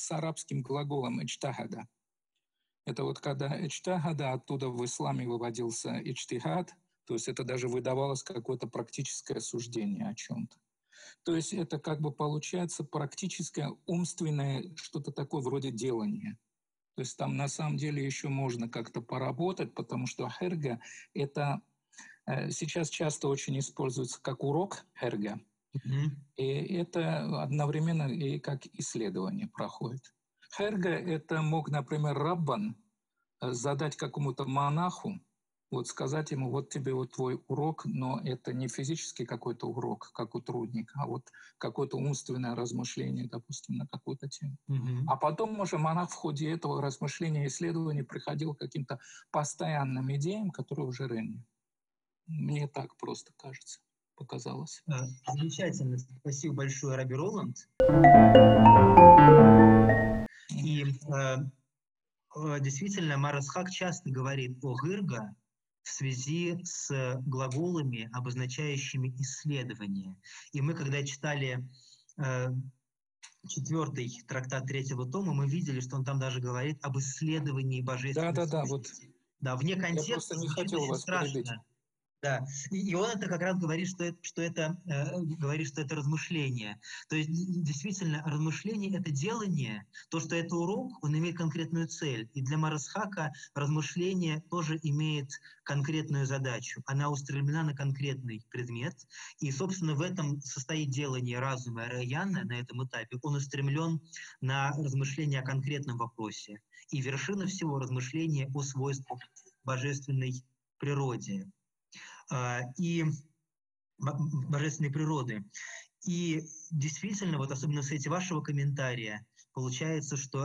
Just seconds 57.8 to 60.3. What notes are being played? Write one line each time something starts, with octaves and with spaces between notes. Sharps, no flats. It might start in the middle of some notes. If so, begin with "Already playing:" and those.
Already playing: C5
D3
E3
F5
A2 A3
A2 A3 C5
A2 A3
A#5
G2 G3
F2 F3 A5
D3
A#4
A2 A3
E4
E5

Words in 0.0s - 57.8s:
с арабским глаголом «эчтагада». Это вот когда эчтагада, оттуда в исламе выводился ичтихад, то есть это даже выдавалось какое-то практическое суждение о чем-то. То есть это как бы получается практическое умственное что-то такое вроде делания. То есть там на самом деле еще можно как-то поработать, потому что херга— это э, сейчас часто очень используется как урок херга, Мгм. и это одновременно и как исследование проходит. Херга— это мог, например, Раббан э, задать какому-то монаху, вот сказать ему, вот тебе вот твой урок, но это не физический какой-то урок, как у трудника, а вот какое-то умственное размышление, допустим, на какую-то тему. Мгм. А потом уже монах в ходе этого размышления и исследования приходил к каким-то постоянным идеям, которые уже ранее. Мне так просто кажется, показалось. Замечательно. Спасибо большое, Раби Роланд.